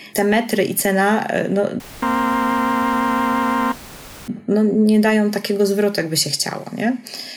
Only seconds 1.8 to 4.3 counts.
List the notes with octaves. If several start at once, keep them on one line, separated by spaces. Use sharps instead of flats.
A#3 C4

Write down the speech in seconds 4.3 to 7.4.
no nie dają takiego zwrotu, jakby się chciało, nie?